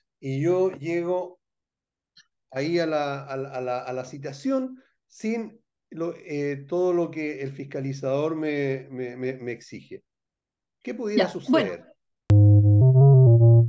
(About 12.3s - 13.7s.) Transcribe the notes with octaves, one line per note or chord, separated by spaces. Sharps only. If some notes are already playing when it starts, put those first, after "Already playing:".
Already playing: G#2
G#2
C3
C3
C#3
C3
A#2
A#2